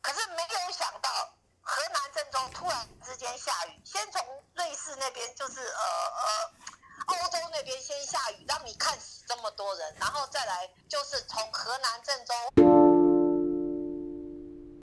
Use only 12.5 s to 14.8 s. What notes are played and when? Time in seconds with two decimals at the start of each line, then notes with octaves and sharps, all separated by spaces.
12.57 D4 F4 A4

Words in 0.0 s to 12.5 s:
可是没有想到河南郑州突然之间下雨，先从瑞士那边就是呃呃。欧洲那边先下雨，让你看这么多人，然后再来就是从河南郑州